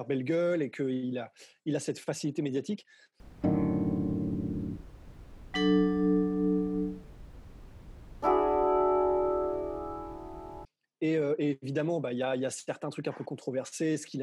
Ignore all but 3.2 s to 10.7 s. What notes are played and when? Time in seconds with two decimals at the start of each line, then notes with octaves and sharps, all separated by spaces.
3.44 F#2 A2 D3 D#3
5.54 F#3 D4 A4
8.22 D4 E4 F#4 G#4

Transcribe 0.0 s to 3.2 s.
belle gueule et qu'il a, il a cette facilité médiatique.